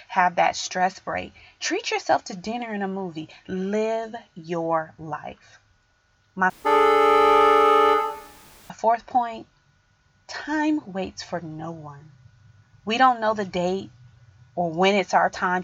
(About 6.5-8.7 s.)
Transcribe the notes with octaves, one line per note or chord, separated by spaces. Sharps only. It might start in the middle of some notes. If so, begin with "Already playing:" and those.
D4 G#4 A4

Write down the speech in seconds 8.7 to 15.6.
fourth point time waits for no one. We don't know the date or when it's our time